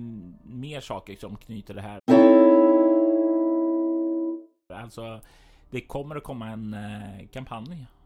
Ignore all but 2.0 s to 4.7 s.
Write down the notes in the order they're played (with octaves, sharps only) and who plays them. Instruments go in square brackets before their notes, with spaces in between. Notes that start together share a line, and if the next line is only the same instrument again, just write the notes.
[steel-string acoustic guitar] C4 D#4 E4 A4 C#5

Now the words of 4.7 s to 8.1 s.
Alltså, det kommer att komma en eh, kampanj